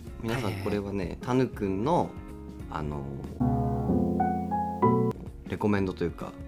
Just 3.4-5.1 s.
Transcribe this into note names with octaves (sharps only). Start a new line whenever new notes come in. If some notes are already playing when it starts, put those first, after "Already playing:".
Already playing: C#2 B2 G#3 B3
F2 F3 G#3 B3
F#5
G#5
B2 F#3 A3 B5